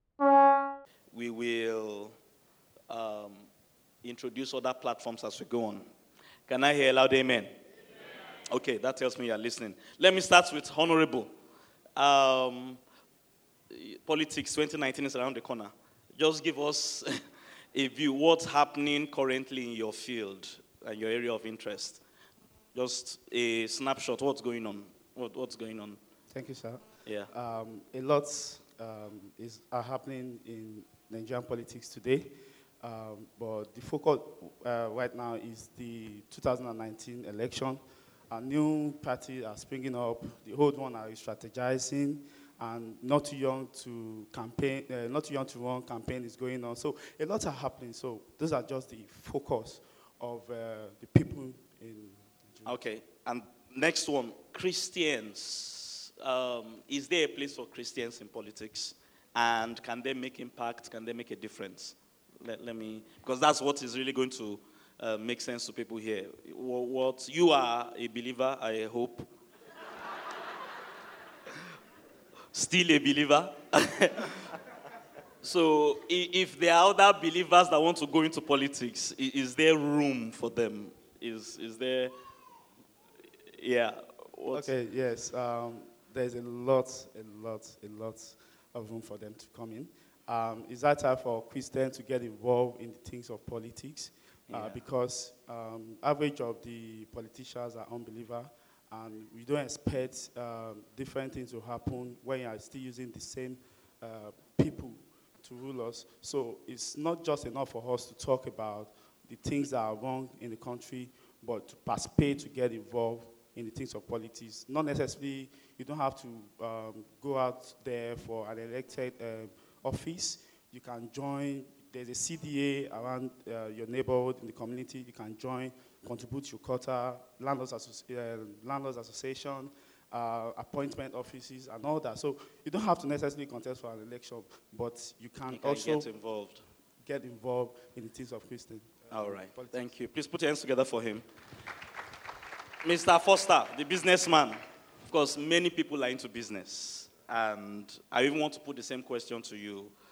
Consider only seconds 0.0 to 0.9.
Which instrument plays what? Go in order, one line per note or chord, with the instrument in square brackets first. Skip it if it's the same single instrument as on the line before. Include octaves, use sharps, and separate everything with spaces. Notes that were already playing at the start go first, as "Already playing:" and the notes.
[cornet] C#4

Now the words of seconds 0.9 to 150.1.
we will um, introduce other platforms as we go on. Can I hear a loud amen? amen? Okay, that tells me you're listening. Let me start with Honorable. Um, politics 2019 is around the corner. Just give us a view what's happening currently in your field and your area of interest. Just a snapshot. What's going on? What, what's going on? Thank you, sir. Yeah. Um, a lot um, is are happening in Nigerian politics today, um, but the focus uh, right now is the 2019 election. A new party are springing up. The old one are strategizing, and not too young to campaign. Uh, not too young to run campaign is going on. So a lot are happening. So those are just the focus of uh, the people in. Nigeria. Okay. And next one, Christians. Um, is there a place for Christians in politics? And can they make impact? Can they make a difference? Let, let me, because that's what is really going to uh, make sense to people here. What, what you are a believer, I hope. Still a believer. so, if there are other believers that want to go into politics, is there room for them? Is, is there, yeah. What, Okay, yes. Um, there's a lot, a lot, a lot of room for them to come in. Um, it's that time for Christians to get involved in the things of politics uh, because um, average of the politicians are unbeliever and we don't expect um, different things to happen when you are still using the same uh, people to rule us. So it's not just enough for us to talk about the things that are wrong in the country, but to participate, to get involved in the things of politics. Not necessarily, you don't have to um, go out there for an elected um, office. You can join, there's a CDA around uh, your neighborhood in the community. You can join, contribute your quota, landlords, associ- uh, landlords association, uh, appointment offices, and all that. So you don't have to necessarily contest for an election, but you can, you can also get involved. get involved in the things of Christian. uh, All right. politics. Thank you. Please put your hands together for him. Mr. Foster, the businessman. Of course, many people are into business. And I even want to put the same question to you.